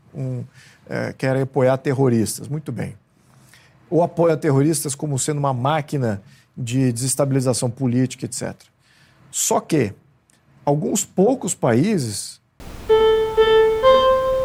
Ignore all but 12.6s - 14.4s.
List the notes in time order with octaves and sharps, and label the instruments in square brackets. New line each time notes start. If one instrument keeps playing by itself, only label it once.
[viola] A4
A4
C5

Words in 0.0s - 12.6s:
um, é, querem apoiar terroristas. Muito bem. Ou apoia terroristas como sendo uma máquina de desestabilização política, etc. Só que alguns poucos países,